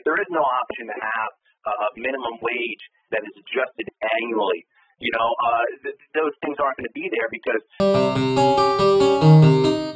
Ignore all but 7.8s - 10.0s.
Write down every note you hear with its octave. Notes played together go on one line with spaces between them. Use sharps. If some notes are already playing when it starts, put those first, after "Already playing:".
Already playing: G3
C3
C3
C#4
G4
G3
C#4
D#3
C3
D#4